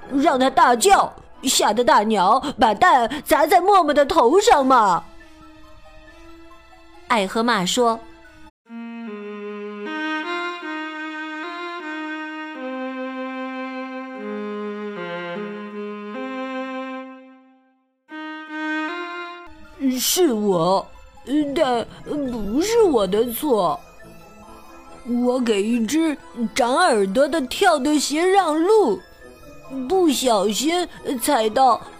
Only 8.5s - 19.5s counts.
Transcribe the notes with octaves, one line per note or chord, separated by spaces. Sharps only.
A#3
G#3
D#4
F4
D#4
F4
D#4
C4
G#3
F3
G#3
G#3
C4
D#4
D#4
F4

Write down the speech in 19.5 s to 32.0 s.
：“是我，但不是我的错。我给一只长耳朵的跳的鞋让路，不小心踩到